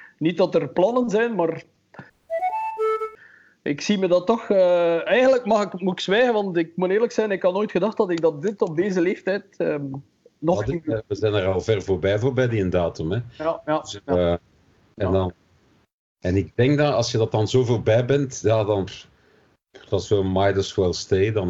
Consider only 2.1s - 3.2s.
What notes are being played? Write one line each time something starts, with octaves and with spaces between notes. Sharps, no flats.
E5
F#5
A5
A4
A4